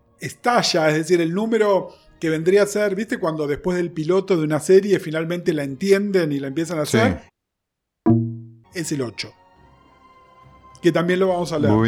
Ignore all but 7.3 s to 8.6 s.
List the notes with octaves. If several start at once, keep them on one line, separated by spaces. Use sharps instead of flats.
A#2 A#3 E4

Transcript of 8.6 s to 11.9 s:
es el 8. Que también lo vamos a leer.